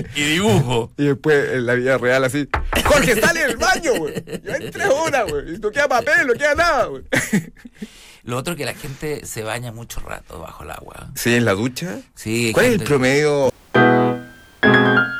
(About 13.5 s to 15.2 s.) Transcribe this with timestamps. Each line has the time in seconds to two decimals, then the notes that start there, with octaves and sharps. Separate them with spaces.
13.75 B2 G#3 B3 E4 G6
14.63 B2 G#3 C4 G#6
14.74 G#6
14.86 G6
14.97 F6